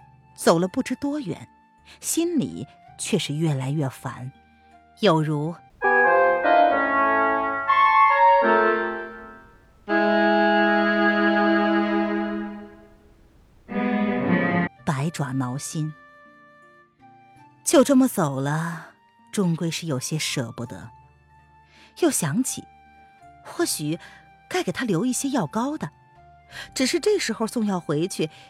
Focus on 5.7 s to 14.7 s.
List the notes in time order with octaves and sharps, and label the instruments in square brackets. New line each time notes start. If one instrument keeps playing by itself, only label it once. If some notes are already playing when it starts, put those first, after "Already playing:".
[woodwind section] B3 G4 B4 G#5
F3 C5
D4 E4 F4 A#4 B4 D#5
A2 C#4
A5 C6 C#6
C#5 A#5
A3 C4 F4 G4 A4 A#4
[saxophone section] G#3 E4
[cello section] G3 G#3 B3
A2 C#3 F3